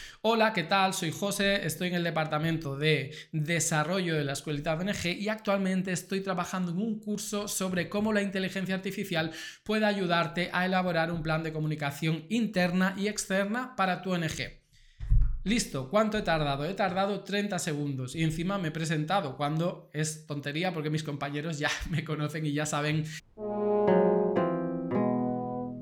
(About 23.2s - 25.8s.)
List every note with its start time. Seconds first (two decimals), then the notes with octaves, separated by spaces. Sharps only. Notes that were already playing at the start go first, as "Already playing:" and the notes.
23.39 A#2 G3 G#3
23.87 F3 F#3
24.36 E3 F3 C4
24.91 B2 G#3 B3